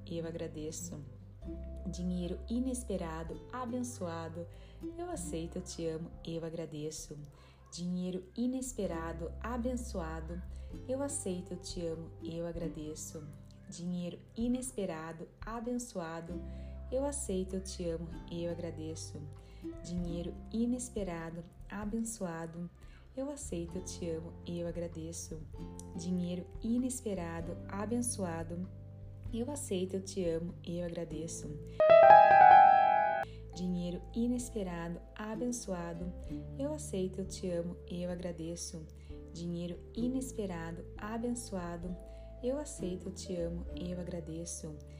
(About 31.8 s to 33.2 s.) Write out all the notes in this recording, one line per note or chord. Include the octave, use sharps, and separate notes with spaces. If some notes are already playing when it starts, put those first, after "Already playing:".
Already playing: D#5
E5
G5
G#5
G5
F#5
G5